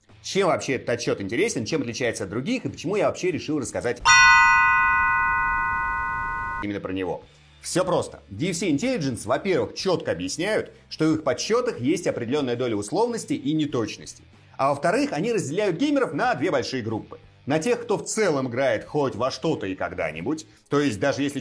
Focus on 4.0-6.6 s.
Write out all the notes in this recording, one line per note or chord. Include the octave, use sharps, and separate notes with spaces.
A#5 C6 D#6 F#6 B6 D#7